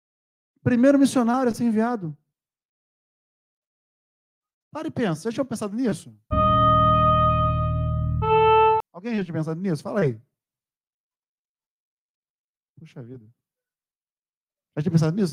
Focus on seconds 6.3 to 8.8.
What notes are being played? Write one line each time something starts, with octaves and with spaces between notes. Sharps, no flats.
D#1 G2 C#4 D#5
A4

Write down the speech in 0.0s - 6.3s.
Primeiro missionário a ser enviado. Para e pensa, já tinha pensado nisso?